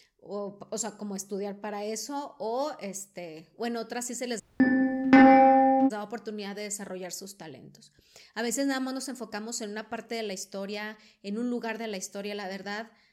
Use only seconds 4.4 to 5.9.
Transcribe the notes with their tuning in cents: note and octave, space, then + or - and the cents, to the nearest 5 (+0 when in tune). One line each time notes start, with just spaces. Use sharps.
C4 +5
C4 +30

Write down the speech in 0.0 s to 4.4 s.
o, o, sea, como estudiar para eso, o, este, o en otras sí se les